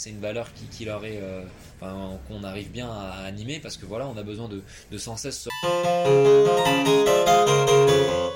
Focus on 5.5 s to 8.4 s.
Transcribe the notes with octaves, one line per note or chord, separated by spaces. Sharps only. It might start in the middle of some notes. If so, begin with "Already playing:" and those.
Already playing: A5 B5
F3
F3
C#3
G#3
F3
A#5
C#3 A5 B5
G#3 G#5 A#5
F3 D5 E5
G#3 D#5 F5
C#3 A#4 C5
C#3 A#4 C5
F2 B4 C#5
F2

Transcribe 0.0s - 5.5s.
C'est une valeur qui, leur est, euh, qu'on arrive bien à animer parce que voilà, on a besoin de, sans cesse se